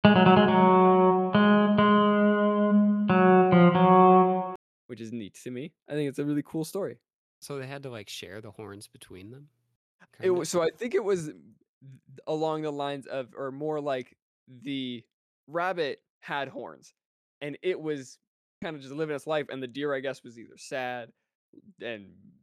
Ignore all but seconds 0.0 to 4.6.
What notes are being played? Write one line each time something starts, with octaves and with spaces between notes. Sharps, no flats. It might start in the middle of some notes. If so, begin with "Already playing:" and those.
G#3
F#3
F#3
G#3
F#3
G#3
G#3
F#3
F3
F#3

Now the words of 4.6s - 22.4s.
Which is neat to me. I think it's a really cool story. So they had to like share the horns between them. It was so I think it was along the lines of or more like the rabbit had horns and it was kind of just living its life and the deer I guess was either sad and